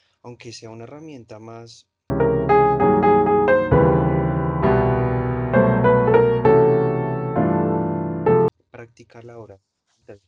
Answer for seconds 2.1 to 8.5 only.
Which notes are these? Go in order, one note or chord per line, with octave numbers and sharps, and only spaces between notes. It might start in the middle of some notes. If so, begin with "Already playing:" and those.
Already playing: C#2 C3 E3 G#3 C#4
A#4
G#4
G2 D#3 F#3 A#3 G#4
G#4
G#4
C5
D#2 C#3 E3 G3 C4 B4
C2 B2 G3 B3
C2 B2 F#3 A3 C5
B4
A4
A#4
C3 E3 A3 C#4 F#4 A4
G2 E3 A3 D4 F4
C3 F3 G#3 A4